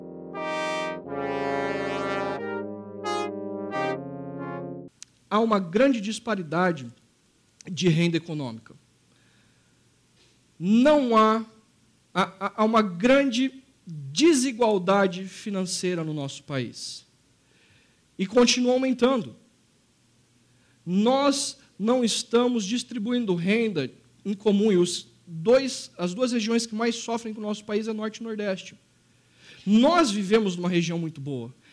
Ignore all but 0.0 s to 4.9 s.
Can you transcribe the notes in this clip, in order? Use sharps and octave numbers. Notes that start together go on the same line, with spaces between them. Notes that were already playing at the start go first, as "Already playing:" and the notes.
Already playing: F2 D#3 G3
D#4 G4
F2 C#3 G3
G#2 G3 G4 A#4
F4 G#4
F2 C#3 F3 D#4 G4
C#4 F4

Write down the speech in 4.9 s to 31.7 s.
há uma grande disparidade de renda econômica. Não há, há, uma grande desigualdade financeira no nosso país. E continua aumentando. Nós não estamos distribuindo renda em comum. E os dois, as duas regiões que mais sofrem com o nosso país é Norte e Nordeste. Nós vivemos numa região muito boa.